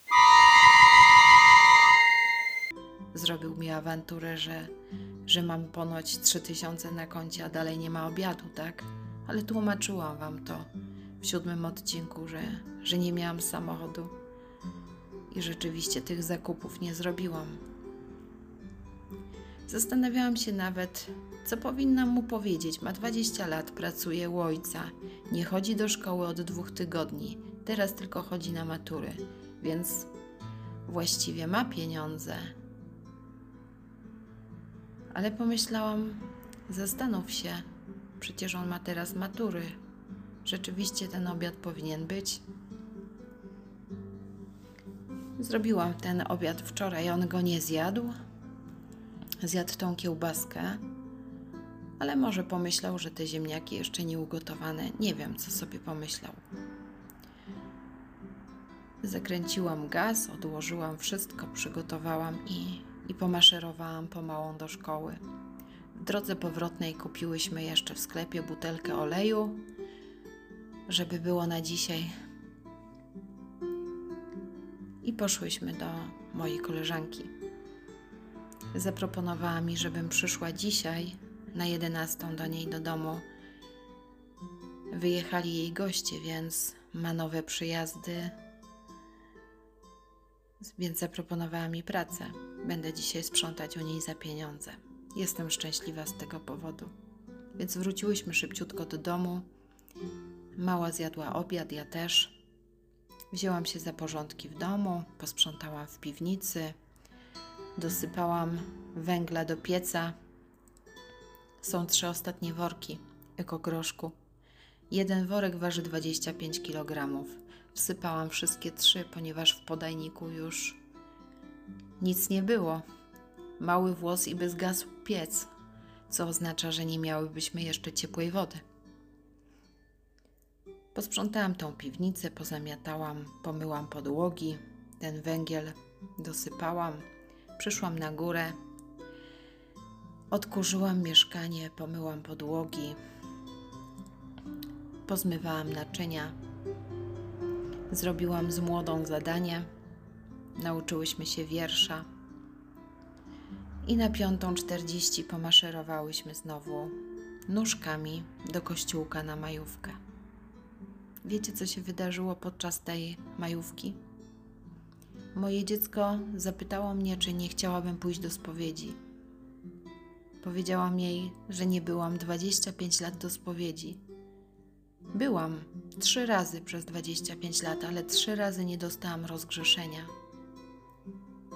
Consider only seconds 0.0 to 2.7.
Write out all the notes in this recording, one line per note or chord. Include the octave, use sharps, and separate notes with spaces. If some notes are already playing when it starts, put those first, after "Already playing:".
A#5 B5 D6 D#6 C7